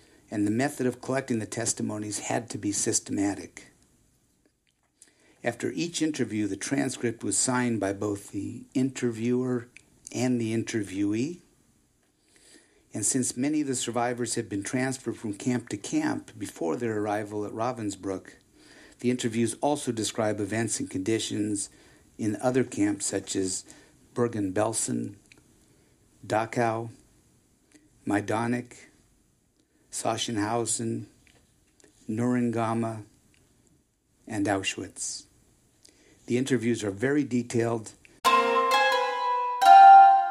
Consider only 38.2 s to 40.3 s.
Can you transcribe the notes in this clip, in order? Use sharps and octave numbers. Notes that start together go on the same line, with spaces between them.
A#3 C4
C5 G#5
B4
F4 G5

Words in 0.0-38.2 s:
and the method of collecting the testimonies had to be systematic. After each interview, the transcript was signed by both the interviewer and the interviewee. And since many of the survivors had been transferred from camp to camp before their arrival at Ravensbrück, the interviews also describe events and conditions in other camps such as Bergen-Belsen, Dachau, Majdanek, Sachsenhausen, Neuengamme, and Auschwitz. The interviews are very detailed